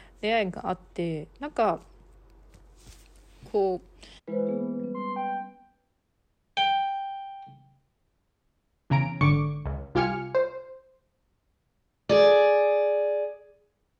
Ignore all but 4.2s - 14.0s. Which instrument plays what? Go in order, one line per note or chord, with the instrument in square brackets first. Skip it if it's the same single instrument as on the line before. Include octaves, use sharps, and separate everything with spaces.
[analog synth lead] E3 [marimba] G#3 E4 C5 [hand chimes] B4
[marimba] A#3 B3 G#4
G3 C#4
[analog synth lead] C6
G5
[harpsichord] G5
[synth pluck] E2 C#3 C#4 A#5 D7
G#1 D3 C#6 D6 C#7
C#2
C2 F4 G4 G#5 F6 C#7
C5
[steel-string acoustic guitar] G#4 D5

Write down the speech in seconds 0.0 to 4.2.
出会いがあってなんかこう